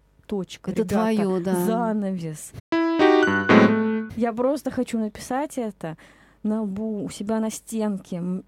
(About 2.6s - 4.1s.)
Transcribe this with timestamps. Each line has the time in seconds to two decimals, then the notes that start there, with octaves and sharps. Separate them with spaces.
2.72 E4
2.99 D#4 F#4 G4
3.23 G2 F#6
3.49 A2 F#3 G#3 A3 B3 C4
3.68 A3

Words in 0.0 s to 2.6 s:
Точка. Это ребята. твое, да. Занавес.